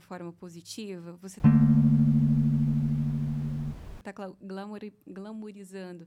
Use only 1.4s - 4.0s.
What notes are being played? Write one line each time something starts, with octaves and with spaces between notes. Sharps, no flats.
D3 A3 A#3